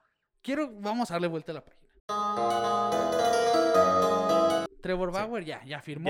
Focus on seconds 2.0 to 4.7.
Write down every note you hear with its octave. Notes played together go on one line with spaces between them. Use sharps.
G#3
A#2
F#5
G#3
E2 B4
B4
A#3
B4
A#4
A#3
E4
F#2 D#5
G#3 D#5
E3 E5
F#5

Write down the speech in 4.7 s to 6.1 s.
Trevor Sí. Bauer ya, ya firmó.